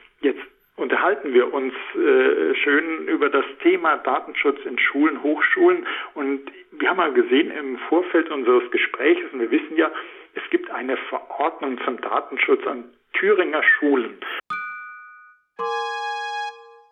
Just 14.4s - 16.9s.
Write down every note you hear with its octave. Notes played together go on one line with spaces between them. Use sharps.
D#6 F#6 D7
A#4 G#5 C6 D6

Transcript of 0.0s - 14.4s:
Jetzt unterhalten wir uns äh, schön über das Thema Datenschutz in Schulen, Hochschulen. Und wir haben mal gesehen im Vorfeld unseres Gesprächs, und wir wissen ja, es gibt eine Verordnung zum Datenschutz an Thüringer Schulen.